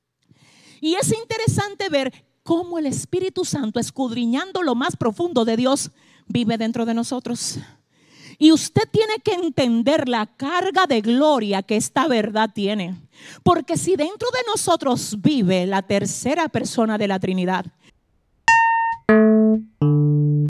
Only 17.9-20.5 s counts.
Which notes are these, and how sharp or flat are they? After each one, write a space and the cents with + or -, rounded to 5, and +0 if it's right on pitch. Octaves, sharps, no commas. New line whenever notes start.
A#5 -35
A3 -15
D3 +10